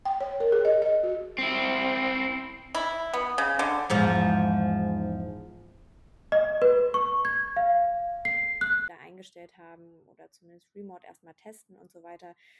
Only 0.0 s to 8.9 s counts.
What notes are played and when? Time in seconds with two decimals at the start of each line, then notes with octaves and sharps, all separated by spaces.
0.05 G5
0.21 C#5
0.40 A#4
0.52 G#4
0.65 D#5
0.82 D#5
1.03 F#4
1.38 C4 E4
2.75 E4
3.13 B3
3.38 C#3
3.59 D3
3.90 E2 G#2 F3
6.32 D#5
6.62 B4
6.94 C#6
7.25 G#6
7.57 F5
8.25 C7
8.61 F#6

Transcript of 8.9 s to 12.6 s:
da eingestellt haben oder zumindest remote erstmal testen und so weiter.